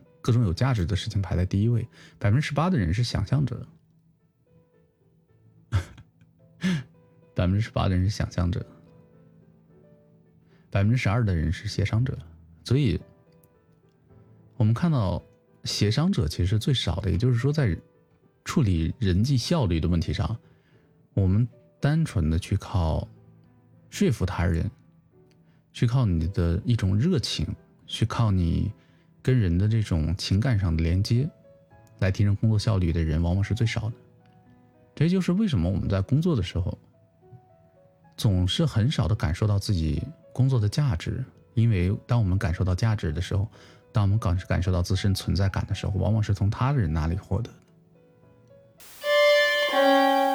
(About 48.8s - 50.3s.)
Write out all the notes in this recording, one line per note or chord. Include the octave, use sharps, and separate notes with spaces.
D5 C6
C#4 G5